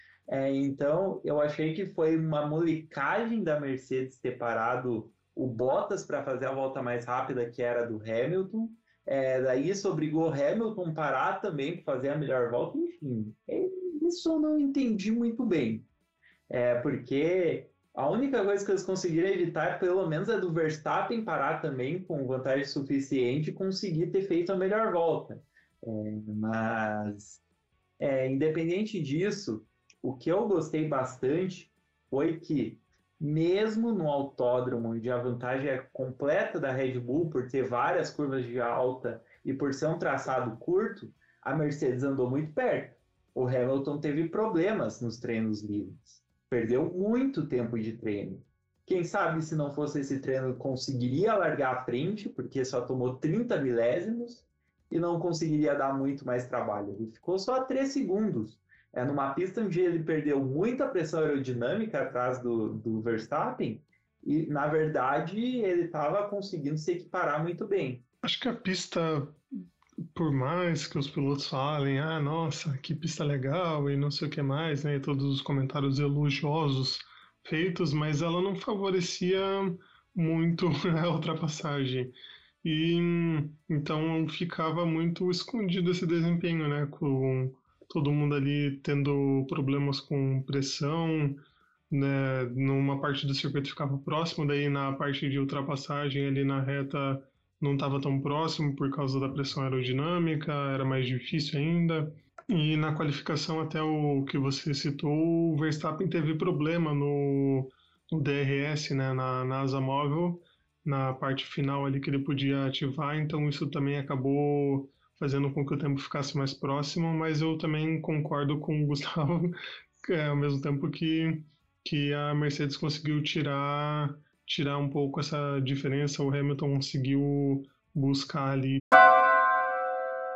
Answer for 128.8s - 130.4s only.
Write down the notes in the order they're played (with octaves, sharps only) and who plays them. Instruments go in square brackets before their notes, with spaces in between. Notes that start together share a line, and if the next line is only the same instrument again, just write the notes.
[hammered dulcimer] C5 E5 F#5 D6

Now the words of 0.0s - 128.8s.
É, então, eu achei que foi uma molecagem da Mercedes ter parado o Bottas para fazer a volta mais rápida, que era do Hamilton. É, daí isso obrigou Hamilton parar também para fazer a melhor volta. Enfim, é, isso eu não entendi muito bem. É, porque a única coisa que eles conseguiram evitar, pelo menos, é do Verstappen parar também com vantagem suficiente e conseguir ter feito a melhor volta. É, mas, é, independente disso, o que eu gostei bastante foi que, mesmo no autódromo, onde a vantagem é completa da Red Bull por ter várias curvas de alta e por ser um traçado curto, a Mercedes andou muito perto. O Hamilton teve problemas nos treinos livres perdeu muito tempo de treino. Quem sabe se não fosse esse treino conseguiria largar à frente, porque só tomou 30 milésimos e não conseguiria dar muito mais trabalho. Ele ficou só a 3 segundos. É numa pista onde ele perdeu muita pressão aerodinâmica atrás do, do Verstappen e, na verdade, ele estava conseguindo se equiparar muito bem. Acho que a pista por mais que os pilotos falem, ah, nossa, que pista legal e não sei o que mais, né, e todos os comentários elogiosos feitos, mas ela não favorecia muito a ultrapassagem. E então ficava muito escondido esse desempenho, né, com todo mundo ali tendo problemas com pressão, né, numa parte do circuito ficava próximo, daí na parte de ultrapassagem ali na reta não estava tão próximo por causa da pressão aerodinâmica, era mais difícil ainda. E na qualificação, até o que você citou, o Verstappen teve problema no, no DRS, né, na, na asa móvel, na parte final ali que ele podia ativar, então isso também acabou fazendo com que o tempo ficasse mais próximo, mas eu também concordo com o Gustavo, é, ao mesmo tempo que, que a Mercedes conseguiu tirar tirar um pouco essa diferença, o Hamilton conseguiu buscar ali